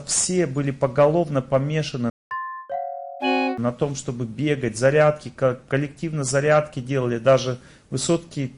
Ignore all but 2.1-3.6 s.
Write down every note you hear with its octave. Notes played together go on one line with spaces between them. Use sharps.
C6 A6
C#5 F5 F#5
C4 F#4 D5 G#5 F#7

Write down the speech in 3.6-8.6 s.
на том, чтобы бегать, зарядки, коллективно зарядки делали. Даже Высоцкий